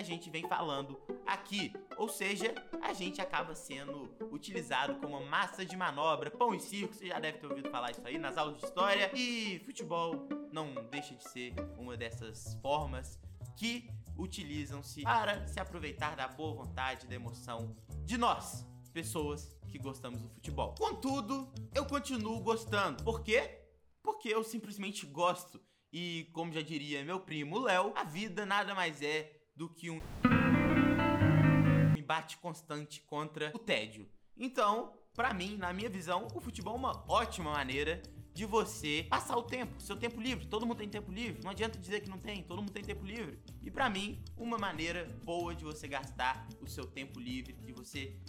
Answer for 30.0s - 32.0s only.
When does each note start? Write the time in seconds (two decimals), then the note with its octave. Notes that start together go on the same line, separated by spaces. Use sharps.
30.25 B3
30.31 G#2 E3 A#3 C4
30.54 C4 D4
30.70 D#4
30.76 C4 D4
30.99 D4 E4
31.21 G#2 D#3 C#4 D#4
31.37 D#4
31.43 C4 D4
31.65 B3 C#4